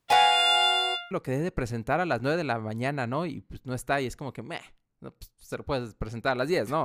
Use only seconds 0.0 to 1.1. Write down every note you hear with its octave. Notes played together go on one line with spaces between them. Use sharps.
F#4 B4 F5 G#5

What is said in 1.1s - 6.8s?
lo que debe presentar a las 9 de la mañana, ¿no? Y pues no está y es como que, meh, no, pues, se lo puedes presentar a las 10, ¿no?